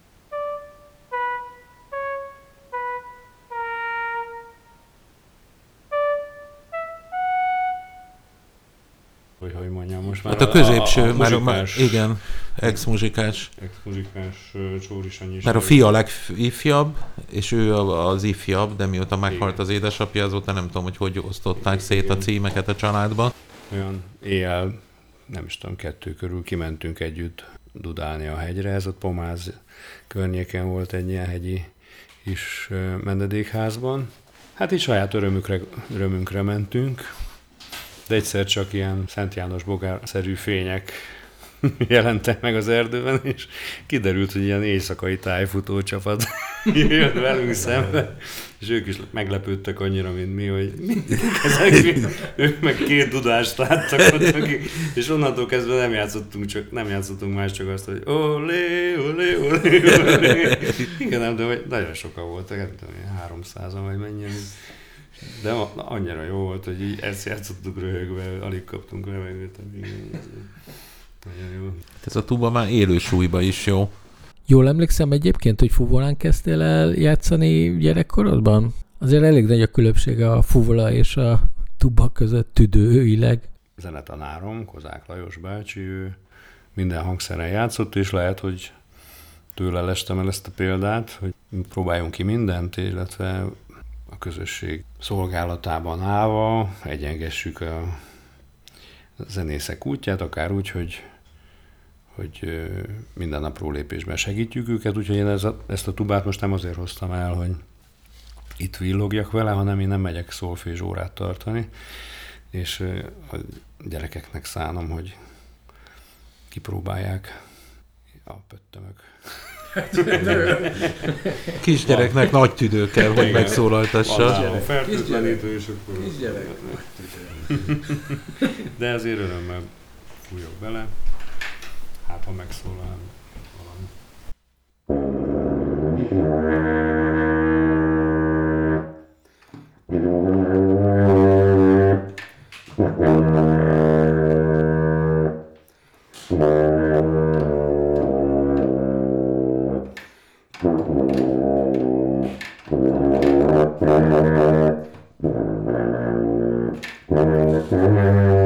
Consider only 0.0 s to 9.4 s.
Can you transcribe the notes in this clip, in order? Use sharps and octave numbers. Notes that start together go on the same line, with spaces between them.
D5
B4
C#5
B4
A#4
D5
E5
F#5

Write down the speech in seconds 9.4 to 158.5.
vagy hogy mondjam most már. Hát a középső, a, a, a már, már, igen, ex-muzsikás. Ex-muzsikás Csóri Sanyi. Mert a fia a legifjabb, és ő az ifjabb, de mióta meghalt az édesapja, azóta nem tudom, hogy hogy osztották szét a címeket a családba. Olyan éjjel, nem is tudom, kettő körül kimentünk együtt dudálni a hegyre, ez ott Pomáz környéken volt egy ilyen hegyi is menedékházban. Hát így saját örömükre, örömünkre mentünk, egyszer csak ilyen Szent János bogár-szerű fények jelentek meg az erdőben, és kiderült, hogy ilyen éjszakai tájfutó csapat jön velünk szembe, és ők is meglepődtek annyira, mint mi, hogy ezek, ők meg két dudást láttak ott, és onnantól kezdve nem játszottunk, csak, nem játszottunk más, csak azt, hogy olé, olé, olé, olé. Igen, nem, de nagyon sokan voltak, nem tudom, 300 vagy mennyien. De annyira jó volt, hogy így ezt játszottuk röhögve, alig kaptunk levegőt. Nagyon jó. Ez a tuba már élő súlyba is jó. Jól emlékszem egyébként, hogy fuvolán kezdtél el játszani gyerekkorodban? Azért elég nagy a különbség a fuvola és a tuba között tüdőileg. Zenetanárom, Kozák Lajos bácsi, ő minden hangszeren játszott, és lehet, hogy tőle lestem el ezt a példát, hogy próbáljunk ki mindent, illetve közösség szolgálatában állva egyengessük a zenészek útját, akár úgy, hogy, hogy minden apró lépésben segítjük őket, úgyhogy én ez a, ezt a tubát most nem azért hoztam el, hogy itt villogjak vele, hanem én nem megyek szolfés órát tartani, és a gyerekeknek szánom, hogy kipróbálják a pöttömök. Kisgyereknek nagy tüdő kell, hogy megszólaltassa. Fertőtlenítő, és akkor... Kisgyerek. De azért örömmel fújok bele, hát ha megszólal valami.